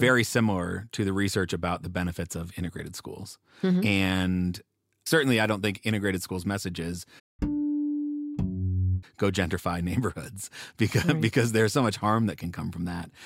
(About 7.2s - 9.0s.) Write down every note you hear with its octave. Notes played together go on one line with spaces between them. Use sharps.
D4
F#2